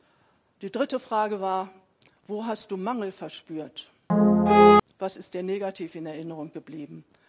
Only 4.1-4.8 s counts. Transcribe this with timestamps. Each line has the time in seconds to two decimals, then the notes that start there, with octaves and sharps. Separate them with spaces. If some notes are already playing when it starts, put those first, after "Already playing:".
Already playing: F2 F3 G#3
4.48 G#4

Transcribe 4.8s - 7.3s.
Was ist dir negativ in Erinnerung geblieben?